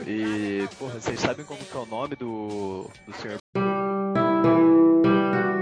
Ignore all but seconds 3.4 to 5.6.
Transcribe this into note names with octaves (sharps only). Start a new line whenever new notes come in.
G3
E4
E3
G3
F#4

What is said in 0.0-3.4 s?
E, porra, vocês sabem como que é o nome do, do Sr.